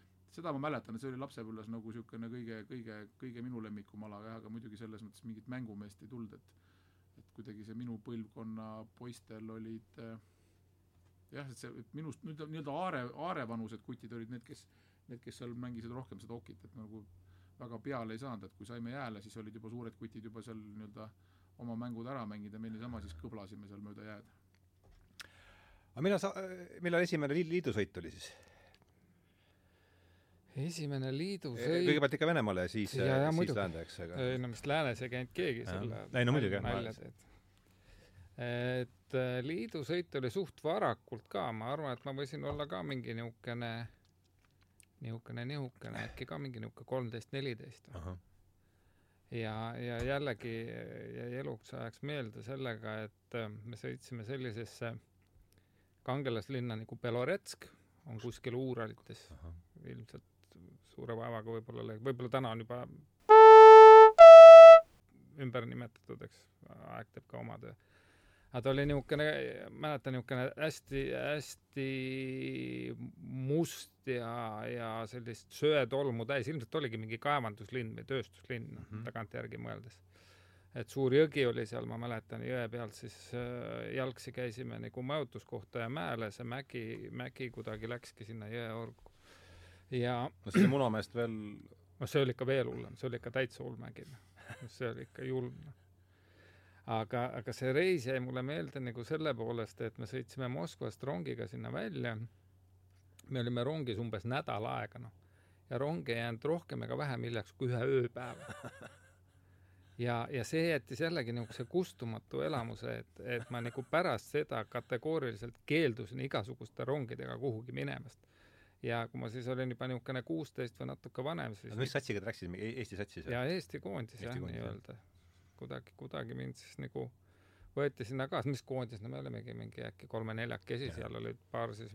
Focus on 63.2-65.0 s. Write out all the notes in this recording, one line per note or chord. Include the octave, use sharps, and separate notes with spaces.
A4
E5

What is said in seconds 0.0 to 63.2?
seda ma mäletan, et see oli lapsepõlves nagu niisugune kõige, kõige, kõige minu lemmikum ala aga muidugi selles mõttes mingit mängumeest ei tulnud, et et kuidagi see minu põlvkonna poistel olid äh, jah, et see, et minust nüüd nii-öelda aare, aarevanused kutid olid need, kes, need, kes seal mängisid rohkem seda okit, et nagu väga peale ei saanud, et kui saime jääle, siis olid juba suured kutid juba seal nii-öelda äh, oma mängud ära mängida, me niisama siis kõblasime seal mööda jääd. aga millal sa, millal esimene liidusõit oli siis? esimene liidusõit e, kõigepealt ikka Venemaale ja siis, siis läände, eks, aga ei no vist läänes ei käinud keegi selle ei no muidugi, jah. et äh, liidusõit oli suht varakult ka, ma arvan, et ma võisin olla ka mingi niisugune, niisugune, niisugune, äkki ka mingi niisugune kolmteist, neliteist ja, ja jällegi jäi eluks ajaks meelde sellega, et äh, me sõitsime sellisesse kangelaslinna nagu Beloretsk, on kuskil Uuralites, ilmselt suure vaevaga võib-olla, võib-olla täna on juba